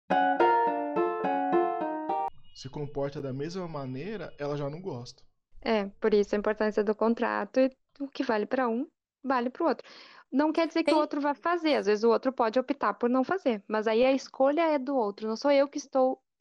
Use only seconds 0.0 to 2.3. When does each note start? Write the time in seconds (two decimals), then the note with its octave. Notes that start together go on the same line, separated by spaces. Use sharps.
0.10 C#4 F#5
0.39 F4 A#4 F5
0.67 D4
0.96 F4 A4
1.24 C#4 F#5
1.52 F4 A4
1.81 D#4
2.09 G4 A#4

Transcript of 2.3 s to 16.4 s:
se comporta da mesma maneira, ela já não gosta. É, por isso a importância do contrato e o que vale para um, vale para o outro. Não quer dizer que o outro vai fazer, às vezes o outro pode optar por não fazer, mas aí a escolha é do outro, não sou eu que estou